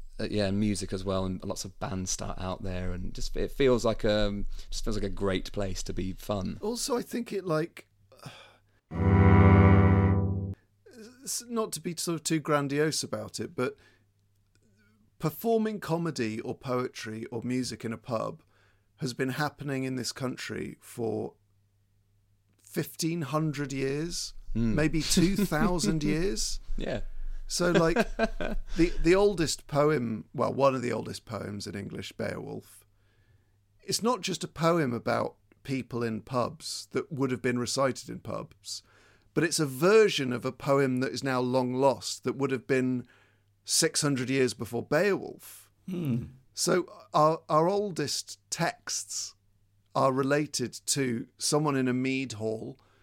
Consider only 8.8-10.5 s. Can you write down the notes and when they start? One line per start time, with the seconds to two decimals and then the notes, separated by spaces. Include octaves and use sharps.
8.95 E2 G2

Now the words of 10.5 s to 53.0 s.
not to be sort of too grandiose about it, but performing comedy or poetry or music in a pub has been happening in this country for fifteen hundred years, maybe two thousand years. Yeah, So, like the the oldest poem, well, one of the oldest poems in English, Beowulf. It's not just a poem about people in pubs that would have been recited in pubs, but it's a version of a poem that is now long lost that would have been six hundred years before Beowulf. Hmm. So, our our oldest texts are related to someone in a mead hall,